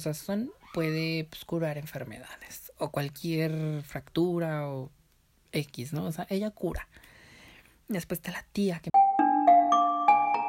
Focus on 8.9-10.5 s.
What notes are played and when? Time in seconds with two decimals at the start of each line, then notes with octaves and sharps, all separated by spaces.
8.94 G5
9.19 D4
9.47 F5
9.72 D6
10.08 G#5
10.34 A#5